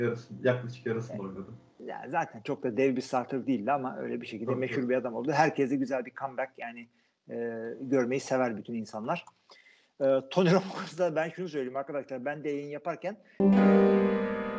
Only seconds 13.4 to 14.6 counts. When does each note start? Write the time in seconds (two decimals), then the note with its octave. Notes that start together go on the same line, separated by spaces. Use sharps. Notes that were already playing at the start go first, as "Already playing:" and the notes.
Already playing: G3 C4 D4
13.53 B3
13.57 G#3 A#3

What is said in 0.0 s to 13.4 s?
Yarısı, yaklaşık yarısında oynadı. Ya zaten çok da dev bir starter değildi ama öyle bir şekilde meşhur bir adam oldu. Herkese güzel bir comeback yani e, görmeyi sever bütün insanlar. E, Tony Romo'da ben şunu söyleyeyim arkadaşlar ben de yayın yaparken